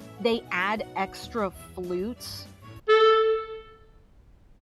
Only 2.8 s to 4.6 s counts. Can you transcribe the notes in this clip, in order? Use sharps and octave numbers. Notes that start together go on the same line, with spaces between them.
A4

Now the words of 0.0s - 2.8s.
they add extra flutes